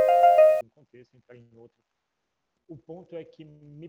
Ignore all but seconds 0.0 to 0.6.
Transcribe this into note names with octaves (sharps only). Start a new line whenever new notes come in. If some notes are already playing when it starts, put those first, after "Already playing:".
Already playing: C5 D#5
F5
F5
D#5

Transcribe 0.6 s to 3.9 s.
um contexto e entraram em outro. O ponto é que me